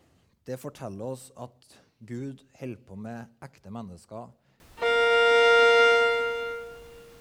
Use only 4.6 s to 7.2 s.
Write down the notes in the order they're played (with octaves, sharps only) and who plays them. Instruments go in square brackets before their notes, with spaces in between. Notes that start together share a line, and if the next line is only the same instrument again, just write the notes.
[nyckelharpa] A#4 F5